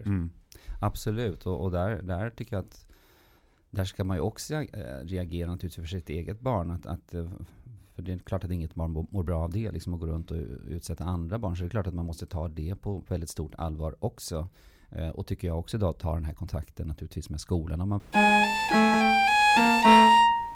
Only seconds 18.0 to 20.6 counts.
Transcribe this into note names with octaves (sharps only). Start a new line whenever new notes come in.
G#3 G#5
A5
A3 G#5
G5
G#5
A#3 A5
A3 A#5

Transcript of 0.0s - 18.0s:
Mm. Absolut, och, och, där, där tycker jag att där ska man ju också reagera naturligtvis för sitt eget barn. Att, att, för det är klart att inget barn mår bra av det, liksom att gå runt och utsätta andra barn. Så det är klart att man måste ta det på väldigt stort allvar också. Eh, och tycker jag också då ta den här kontakten naturligtvis med skolan om man